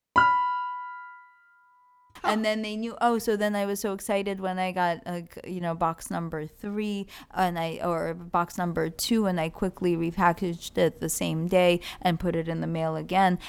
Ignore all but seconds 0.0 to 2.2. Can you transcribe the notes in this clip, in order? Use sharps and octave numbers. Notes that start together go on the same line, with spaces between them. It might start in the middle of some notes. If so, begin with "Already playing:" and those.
B5 F6